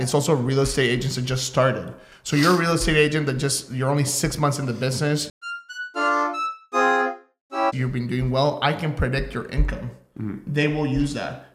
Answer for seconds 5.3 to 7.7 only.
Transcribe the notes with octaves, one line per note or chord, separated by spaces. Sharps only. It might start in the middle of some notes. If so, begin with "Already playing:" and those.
F6
F#6
D4 F4 A4 F6
E6
C4 F4 G#4 D#6
C#4 E4 G4 E6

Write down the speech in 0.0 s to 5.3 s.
It's also real estate agents that just started. So you're a real estate agent that just, you're only six months in the business,